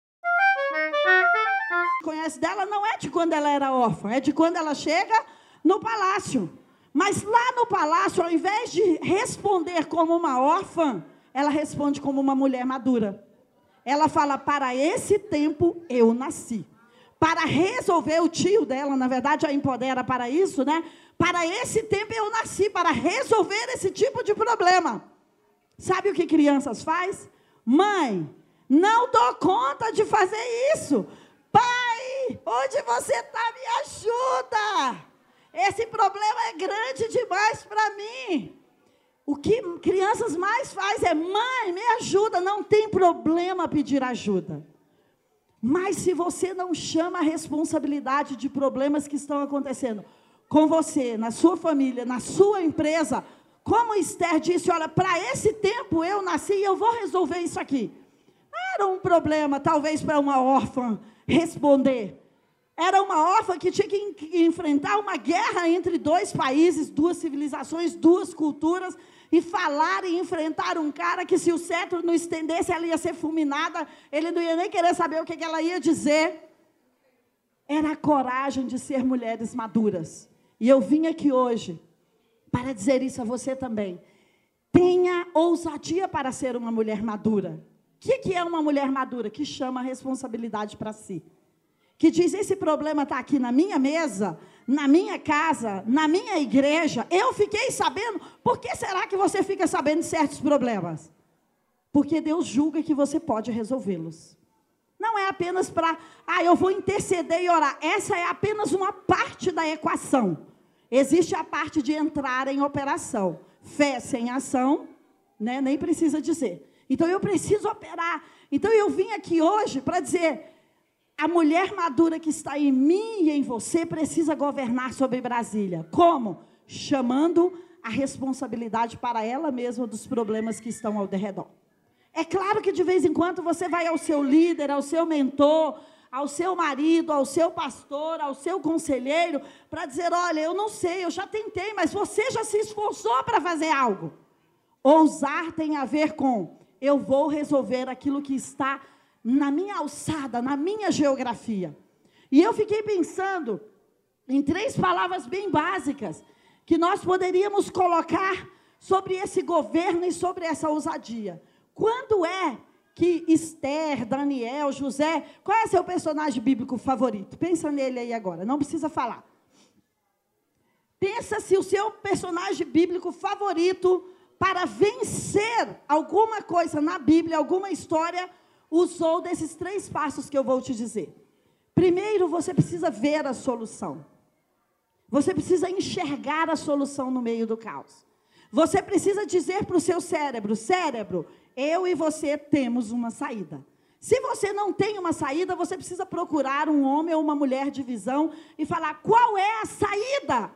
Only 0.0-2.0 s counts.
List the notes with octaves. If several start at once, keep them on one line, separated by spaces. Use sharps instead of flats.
F5
G5
C#5
D#4
D5
F#4
F5
A4
G5
A5
F4
C6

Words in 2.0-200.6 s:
conhece dela não é de quando ela era órfã, é de quando ela chega no palácio. Mas lá no palácio, ao invés de responder como uma órfã, ela responde como uma mulher madura. Ela fala: Para esse tempo eu nasci para resolver o tio dela, na verdade a empodera para isso, né? Para esse tempo eu nasci para resolver esse tipo de problema. Sabe o que crianças faz? Mãe, não dou conta de fazer isso. Pai, onde você está? Me ajuda. Esse problema é grande demais para mim. O que crianças mais faz é, mãe, me ajuda. Não tem problema pedir ajuda. Mas se você não chama a responsabilidade de problemas que estão acontecendo com você, na sua família, na sua empresa, como Esther disse, olha, para esse tempo eu nasci e eu vou resolver isso aqui. Era um problema, talvez, para uma órfã responder. Era uma órfã que tinha que enfrentar uma guerra entre dois países, duas civilizações, duas culturas, e falar e enfrentar um cara que, se o cetro não estendesse, ela ia ser fulminada, ele não ia nem querer saber o que ela ia dizer. Era a coragem de ser mulheres maduras. E eu vim aqui hoje para dizer isso a você também. Tenha ousadia para ser uma mulher madura. O que, é uma mulher madura? Que chama a responsabilidade para si. Que diz: esse problema está aqui na minha mesa, na minha casa, na minha igreja, eu fiquei sabendo. Por que será que você fica sabendo de certos problemas? Porque Deus julga que você pode resolvê-los. Não é apenas para, ah, eu vou interceder e orar. Essa é apenas uma parte da equação. Existe a parte de entrar em operação. Fé sem ação, né, nem precisa dizer. Então eu preciso operar. Então eu vim aqui hoje para dizer: a mulher madura que está em mim e em você precisa governar sobre Brasília. Como? Chamando a responsabilidade para ela mesma dos problemas que estão ao redor. É claro que de vez em quando você vai ao seu líder, ao seu mentor, ao seu marido, ao seu pastor, ao seu conselheiro, para dizer: olha, eu não sei, eu já tentei, mas você já se esforçou para fazer algo. Ousar tem a ver com eu vou resolver aquilo que está na minha alçada, na minha geografia. E eu fiquei pensando em três palavras bem básicas que nós poderíamos colocar sobre esse governo e sobre essa ousadia. Quando é que Esther, Daniel, José, qual é seu personagem bíblico favorito? Pensa nele aí agora, não precisa falar. Pensa se o seu personagem bíblico favorito para vencer alguma coisa na Bíblia, alguma história, usou desses três passos que eu vou te dizer. Primeiro, você precisa ver a solução. Você precisa enxergar a solução no meio do caos. Você precisa dizer para o seu cérebro: cérebro, eu e você temos uma saída. Se você não tem uma saída, você precisa procurar um homem ou uma mulher de visão e falar qual é a saída